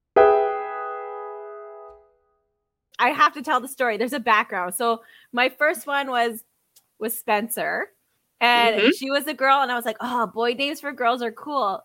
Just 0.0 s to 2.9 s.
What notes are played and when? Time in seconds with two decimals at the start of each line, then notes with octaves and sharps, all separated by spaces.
0.16 G#4 B4 E5 G5